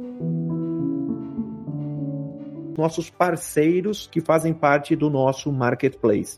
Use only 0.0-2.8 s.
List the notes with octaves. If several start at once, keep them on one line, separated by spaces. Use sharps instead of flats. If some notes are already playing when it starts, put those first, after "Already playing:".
Already playing: B3
E3
E4
C#3
A3
A3
D3
C#4
D3
E4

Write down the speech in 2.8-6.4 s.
nossos parceiros que fazem parte do nosso marketplace.